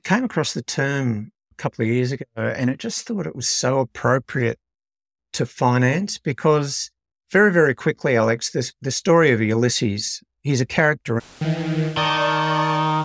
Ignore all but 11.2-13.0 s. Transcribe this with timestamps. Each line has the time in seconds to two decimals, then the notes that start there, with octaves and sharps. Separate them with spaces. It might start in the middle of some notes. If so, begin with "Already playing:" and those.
11.41 D#3 E3
11.97 D#3 D5 A5 C#6